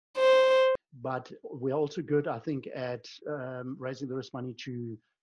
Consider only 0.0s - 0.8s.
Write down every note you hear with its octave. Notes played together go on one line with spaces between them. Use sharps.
C5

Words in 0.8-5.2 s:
but we're also good, I think, at um, raising the risk money to